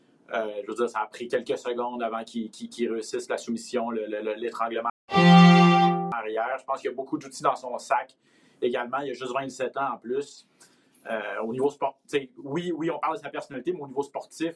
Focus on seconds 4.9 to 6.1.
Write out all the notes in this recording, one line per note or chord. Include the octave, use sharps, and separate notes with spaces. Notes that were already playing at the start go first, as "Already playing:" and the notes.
F3 G4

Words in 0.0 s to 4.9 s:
euh, je veux dire, ça a pris quelques secondes avant qu'il réussisse la soumission, l'étranglement